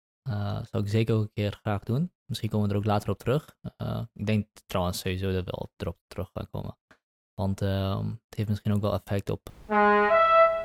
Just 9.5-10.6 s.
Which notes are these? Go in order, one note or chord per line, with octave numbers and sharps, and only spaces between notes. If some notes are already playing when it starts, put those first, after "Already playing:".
G#3
E5